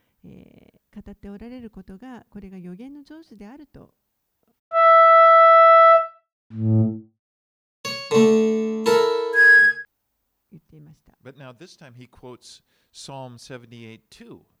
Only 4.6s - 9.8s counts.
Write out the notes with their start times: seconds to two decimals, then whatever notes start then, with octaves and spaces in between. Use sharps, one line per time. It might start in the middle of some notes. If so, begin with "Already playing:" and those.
4.73 E5
6.53 A2
7.85 C#5
8.11 D3 A3
8.86 E4 A4 A#4
9.35 G#6